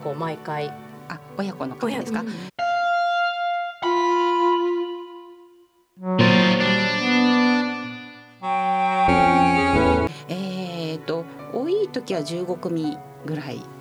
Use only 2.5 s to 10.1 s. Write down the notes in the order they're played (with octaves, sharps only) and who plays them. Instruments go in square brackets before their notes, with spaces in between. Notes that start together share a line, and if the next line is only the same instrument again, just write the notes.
[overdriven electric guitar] F5
[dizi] F4 [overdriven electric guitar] B5
[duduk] F#3
[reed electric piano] A#2 C5 A6 [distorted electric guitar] D#3 F4
[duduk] G3 [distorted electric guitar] D4
[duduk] B3
[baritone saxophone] F#3 [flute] G5
[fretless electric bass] F2 [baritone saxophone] C#4
[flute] G#4
[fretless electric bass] E2 A2 [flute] B4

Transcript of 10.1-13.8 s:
えっ、と 多い時は15組ぐらい